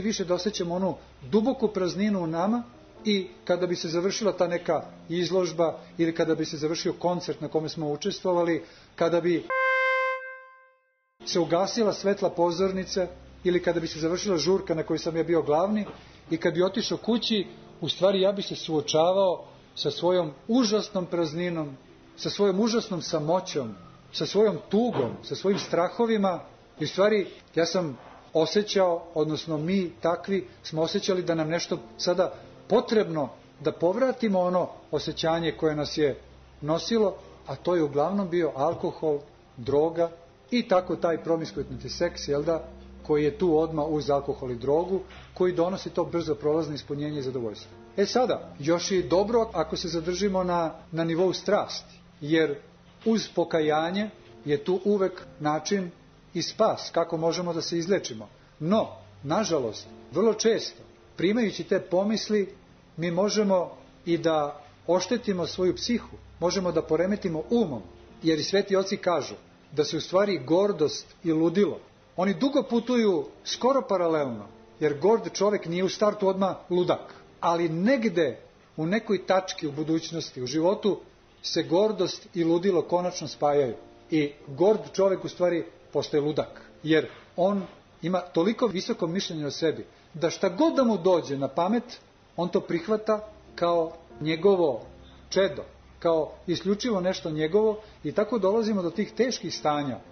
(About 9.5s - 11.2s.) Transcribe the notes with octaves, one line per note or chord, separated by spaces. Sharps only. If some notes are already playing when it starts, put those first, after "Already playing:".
Already playing: C5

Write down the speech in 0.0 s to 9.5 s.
više da osjećamo onu duboku prazninu u nama i kada bi se završila ta neka izložba ili kada bi se završio koncert na kome smo učestvovali, kada bi